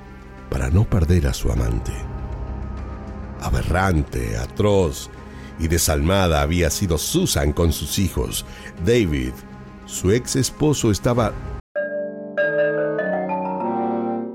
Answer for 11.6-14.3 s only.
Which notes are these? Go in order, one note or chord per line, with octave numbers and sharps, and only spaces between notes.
G2 D3 A3 D5
D#3 A3 D#4 A4 D5
D5
C5
F#2 D#3 F#3 D#5
F#5
A5
A#5
A#2 G3 C4 F#4 A#5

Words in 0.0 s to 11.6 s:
para no perder a su amante aberrante, atroz y desalmada había sido Susan con sus hijos. David, su ex esposo, estaba